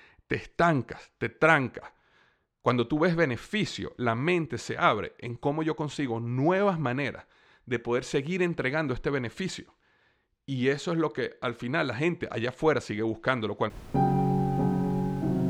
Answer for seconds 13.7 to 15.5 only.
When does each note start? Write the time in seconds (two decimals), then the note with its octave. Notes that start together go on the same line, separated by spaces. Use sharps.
13.94 C#3 F#3 G5
14.58 C#3 F#3
15.21 C3 D#3 F#3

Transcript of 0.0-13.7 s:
te estancas, te trancas. Cuando tú ves beneficio, la mente se abre en cómo yo consigo nuevas maneras de poder seguir entregando este beneficio. Y eso es lo que al final la gente allá afuera sigue buscando, lo cual